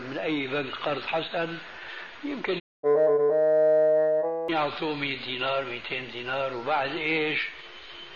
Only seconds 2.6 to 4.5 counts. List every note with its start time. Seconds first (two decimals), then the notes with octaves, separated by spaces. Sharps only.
2.84 D3
2.95 D#3
3.07 D3
3.19 D3
3.30 D#3
4.22 E3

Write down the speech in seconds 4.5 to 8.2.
يعطوه 100 دينار 200 دينار وبعد إيش؟